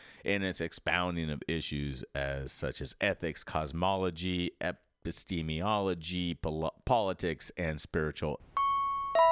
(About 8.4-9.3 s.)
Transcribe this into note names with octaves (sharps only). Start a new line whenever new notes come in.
C#6
E5 B5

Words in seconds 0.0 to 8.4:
in its expounding of issues as such as ethics, cosmology, epistemology, pol- politics, and spiritual